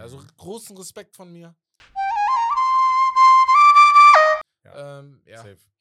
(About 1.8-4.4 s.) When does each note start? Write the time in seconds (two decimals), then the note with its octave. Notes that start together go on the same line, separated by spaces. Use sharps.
1.96 G5
2.11 A#5
2.16 G#5
2.28 C6
2.37 A#5
2.50 D6
2.56 C6
3.15 C6
3.47 C6
3.55 D6
3.75 D6
3.95 D6
4.15 D#5